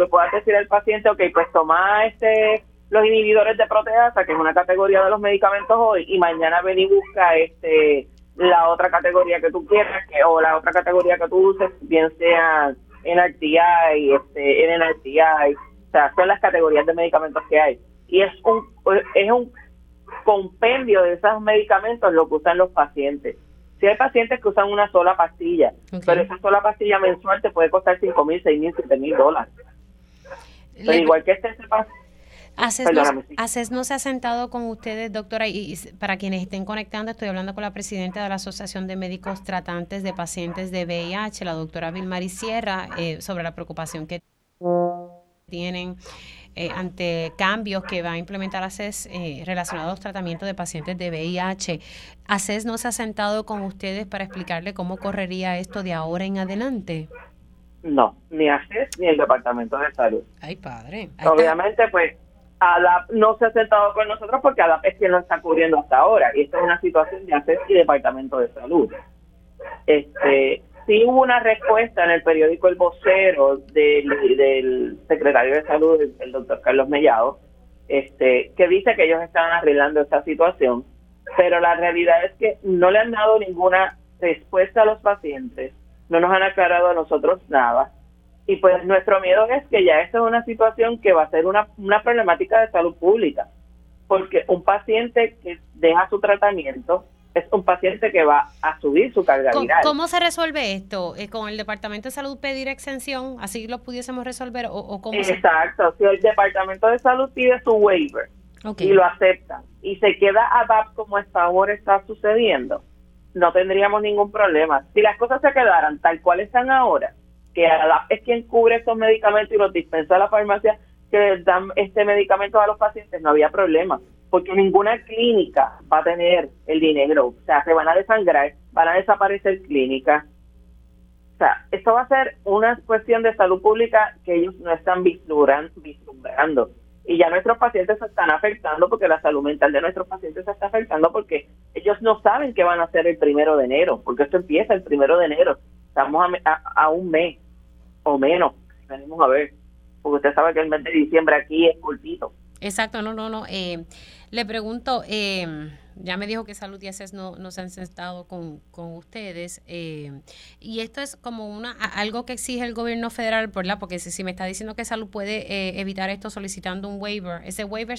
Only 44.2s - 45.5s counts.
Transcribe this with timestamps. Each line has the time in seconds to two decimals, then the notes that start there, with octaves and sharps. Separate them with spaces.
44.63 F3